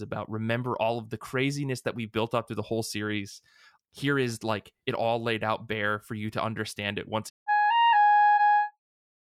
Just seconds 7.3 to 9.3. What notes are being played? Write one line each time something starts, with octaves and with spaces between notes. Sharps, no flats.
G#5
A#5
G#5
G#5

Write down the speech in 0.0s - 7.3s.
about. Remember all of the craziness that we built up through the whole series. Here is like it all laid out bare for you to understand it once